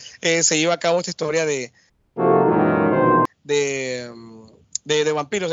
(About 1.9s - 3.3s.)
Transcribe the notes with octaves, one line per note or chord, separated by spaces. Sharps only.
C3 F3 A#3 D#4 F#4 A4
F#2 A#2 D#3 E3 G#3
A#1 B2 D#3 E3 C5